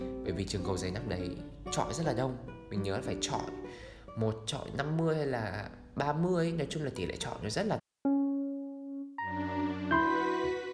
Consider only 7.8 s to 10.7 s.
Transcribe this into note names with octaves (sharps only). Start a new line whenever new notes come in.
C#4
F#2 D4 A#5
E4 F#4 B4 B5 C6 G6 B6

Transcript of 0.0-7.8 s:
bởi vì trường Cầu Giấy năm đấy chọi rất là đông. Mình nhớ là phải chọi một chọi 50 hay là 30 nói chung là tỷ lệ chọn nó rất là